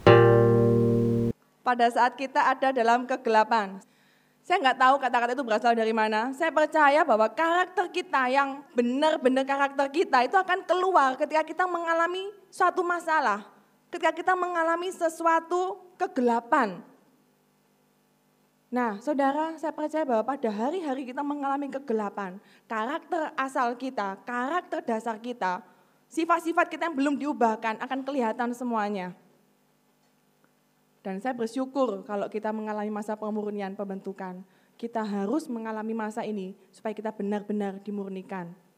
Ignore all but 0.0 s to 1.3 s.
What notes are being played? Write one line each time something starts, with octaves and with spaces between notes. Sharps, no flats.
A#2 G3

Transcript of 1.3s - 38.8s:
pada saat kita ada dalam kegelapan. Saya nggak tahu kata-kata itu berasal dari mana. Saya percaya bahwa karakter kita yang benar-benar karakter kita itu akan keluar ketika kita mengalami suatu masalah. Ketika kita mengalami sesuatu kegelapan. Nah, saudara, saya percaya bahwa pada hari-hari kita mengalami kegelapan, karakter asal kita, karakter dasar kita, sifat-sifat kita yang belum diubahkan akan kelihatan semuanya. Dan saya bersyukur kalau kita mengalami masa pemurnian pembentukan. Kita harus mengalami masa ini supaya kita benar-benar dimurnikan.